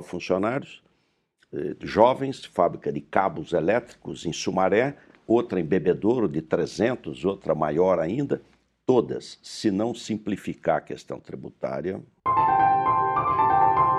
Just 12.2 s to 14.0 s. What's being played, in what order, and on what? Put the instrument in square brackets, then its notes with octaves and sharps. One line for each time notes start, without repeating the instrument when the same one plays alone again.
[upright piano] C6
A5
G5
G5
C6
D6
C6
A5
G5
A5
C6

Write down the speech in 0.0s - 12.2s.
funcionários, eh, jovens, fábrica de cabos elétricos em Sumaré, outra em Bebedouro de 300, outra maior ainda, todas, se não simplificar a questão tributária,